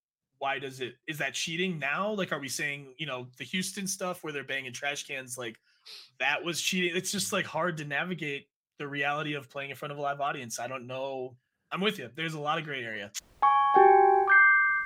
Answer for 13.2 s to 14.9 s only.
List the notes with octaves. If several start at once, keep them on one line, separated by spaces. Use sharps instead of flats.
G#5 C#6
F#4 G4 G5 G#5
D6 G6 C7